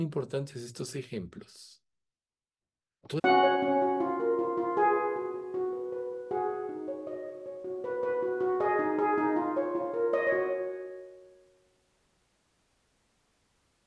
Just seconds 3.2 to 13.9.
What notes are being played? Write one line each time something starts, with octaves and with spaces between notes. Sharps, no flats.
C#4 F#4 F#5
C#5
C#4
F#4
F4
A#4
F4
F4
G#4 B4 G#5
B4
F#4
F#4
F#4
B4
B4
B4
F#4 G#4 F#5
G#4
D#4
C#5
F#4 D#5
C#5
C#5
F#4
B4
B4
F#4
F#4
G#4 D#5
D#4
G#4
D#4
F4
C#5
F4
A#4
C#5 D#5
C#5
F#4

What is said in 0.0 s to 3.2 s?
importantes estos ejemplos. Todo